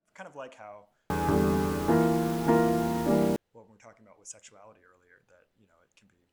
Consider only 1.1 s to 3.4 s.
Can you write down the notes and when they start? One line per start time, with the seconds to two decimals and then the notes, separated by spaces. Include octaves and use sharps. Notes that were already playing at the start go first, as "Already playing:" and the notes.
Already playing: E2 D3 G3
1.28 E2 D3 G3
1.88 E3 A#3 F4 A#4
2.46 E3 A#3 F4 A#4
3.06 E3 G3 A#3 D4